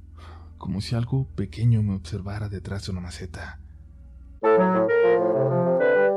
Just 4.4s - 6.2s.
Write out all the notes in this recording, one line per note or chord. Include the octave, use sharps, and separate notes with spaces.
A2 A4
F#3
A2
A2 A#4
F3
A2
C3
F3
C3
D3 B4
G3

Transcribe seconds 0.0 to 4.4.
como si algo pequeño me observara detrás de una maceta.